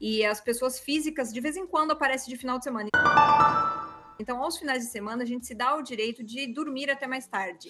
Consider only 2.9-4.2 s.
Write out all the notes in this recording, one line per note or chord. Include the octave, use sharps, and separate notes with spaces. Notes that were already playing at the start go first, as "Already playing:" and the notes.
F#6
D6
A5
D6
E6